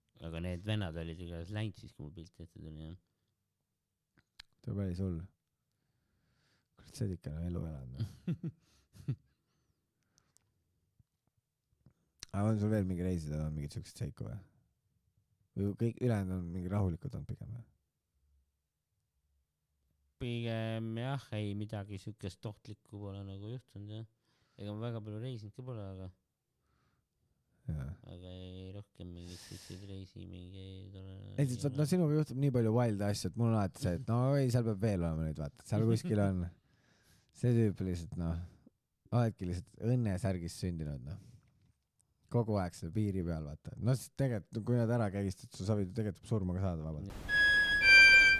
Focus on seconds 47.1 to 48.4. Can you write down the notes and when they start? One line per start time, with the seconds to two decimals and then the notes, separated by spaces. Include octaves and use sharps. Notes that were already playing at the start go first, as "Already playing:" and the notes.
47.31 G#6
47.83 G6 D7